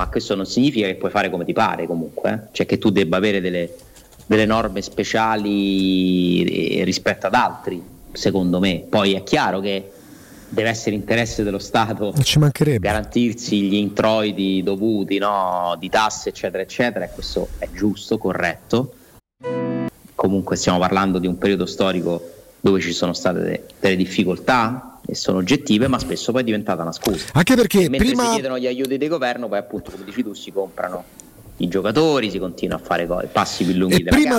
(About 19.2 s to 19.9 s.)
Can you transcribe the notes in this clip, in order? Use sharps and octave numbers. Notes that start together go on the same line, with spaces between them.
C3 G3 B3 E4 B4